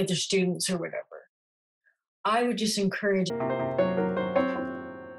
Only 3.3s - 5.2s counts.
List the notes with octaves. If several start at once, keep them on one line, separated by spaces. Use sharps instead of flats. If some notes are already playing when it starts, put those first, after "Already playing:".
Already playing: C3 A#3
C3
C5
C3
F#3 C#5
F#3 A#4
F#3 C5
C4 C#5
C4